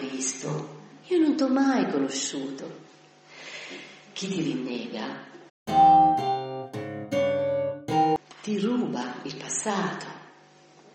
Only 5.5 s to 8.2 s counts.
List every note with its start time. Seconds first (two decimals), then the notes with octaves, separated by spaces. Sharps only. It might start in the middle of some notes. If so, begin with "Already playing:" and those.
5.67 D#2 D#3 F3 G4 E5
6.17 C3 G4 F5
6.73 G#2 C#3
7.11 G2 C#3 D4 C#5
7.88 D#3 E3 A#4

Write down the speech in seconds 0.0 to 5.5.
visto, io non ti ho mai conosciuto. Chi ti rinnega